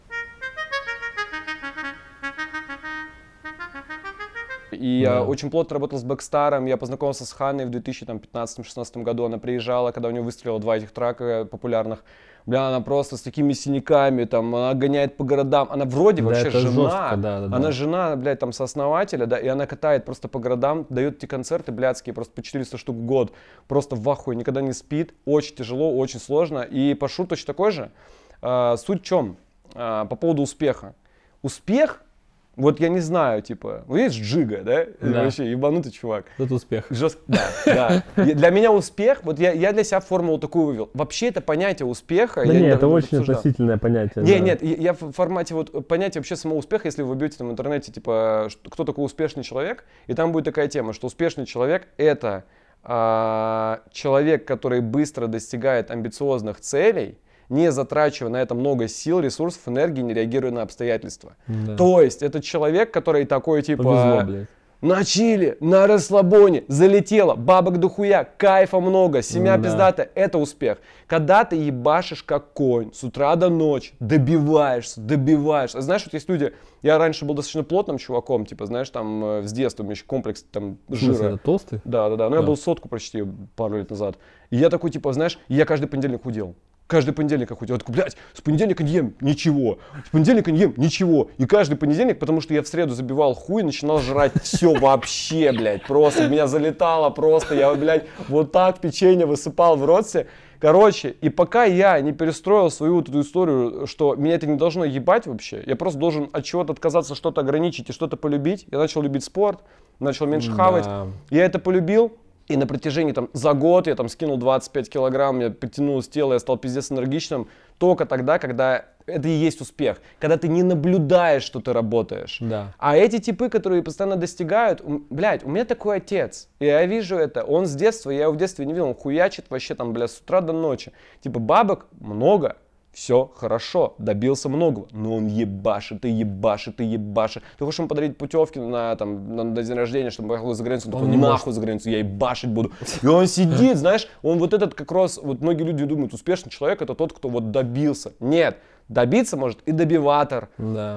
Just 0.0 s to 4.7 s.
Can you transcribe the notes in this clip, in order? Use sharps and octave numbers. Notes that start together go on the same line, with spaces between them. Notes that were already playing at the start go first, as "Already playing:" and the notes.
A#4
C5
D#5
C#5
A#4
A#4
G#4
D#4
D#4
C#4
D#4
C#4
C#4
D#4
D#4
C#4
D#4
D#4
F4
C#4
D#4
G4
G#4
A#4
C5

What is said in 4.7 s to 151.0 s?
И да. я очень плотно работал с Бэкстаром, я познакомился с Ханной в 2015-2016 году, она приезжала, когда у нее выстрелила два этих трака популярных. Бля, она просто с такими синяками, там, она гоняет по городам. Она вроде да, вообще жена. Жестко, да, да, она да. жена, блядь, там, сооснователя, да, и она катает просто по городам, дает эти концерты блядские, просто по 400 штук в год. Просто в ахуе, никогда не спит. Очень тяжело, очень сложно. И Пашу точно такой же. А, суть в чем? А, по поводу успеха. Успех вот я не знаю, типа, ну есть Джига, да? да. Вообще ебанутый чувак. Это успех. Жест... Да, да. Для меня успех, вот я, я для себя формулу такую вывел. Вообще это понятие успеха. Да нет, это очень обсуждал. относительное понятие. Не, да. нет, я в формате вот понятия вообще самого успеха, если вы вбьете там в интернете, типа, кто такой успешный человек, и там будет такая тема, что успешный человек это а, человек, который быстро достигает амбициозных целей, не затрачивая на это много сил, ресурсов, энергии, не реагируя на обстоятельства. Да. То есть это человек, который такой типа... Повезло, блядь. На чили, на расслабоне, залетело, бабок дохуя, кайфа много, семья да. пиздата, это успех. Когда ты ебашишь как конь с утра до ночи, добиваешься, добиваешься. Знаешь, вот есть люди, я раньше был достаточно плотным чуваком, типа, знаешь, там э, с детства у меня еще комплекс там жира. Смысле, толстый? Да, да, да, но да. я был сотку почти пару лет назад. И я такой, типа, знаешь, я каждый понедельник худел каждый понедельник. Я такой, блядь, с понедельника не ем ничего, с понедельника не ем ничего. И каждый понедельник, потому что я в среду забивал хуй, начинал жрать все вообще, блядь, просто меня залетало просто, я, блядь, вот так печенье высыпал в рот себе. Короче, и пока я не перестроил свою вот эту историю, что меня это не должно ебать вообще, я просто должен от чего-то отказаться, что-то ограничить и что-то полюбить. Я начал любить спорт, начал меньше да. хавать. Я это полюбил, и на протяжении там за год я там скинул 25 килограмм, я подтянул с тела, я стал пиздец энергичным. Только тогда, когда это и есть успех. Когда ты не наблюдаешь, что ты работаешь. Да. А эти типы, которые постоянно достигают, блядь, у меня такой отец. И я вижу это. Он с детства, я его в детстве не видел, он хуячит вообще там, блядь, с утра до ночи. Типа бабок много, все хорошо, добился многого, но он ебашит и ебашит и ебашит. Ты хочешь ему подарить путевки на, там, на, на день рождения, чтобы он поехал за границу, он, Он такой, не нахуй может. за границу, я ебашить буду. И он сидит, знаешь, он вот этот как раз, вот многие люди думают, успешный человек это тот, кто вот добился. Нет, добиться может и добиватор, Да.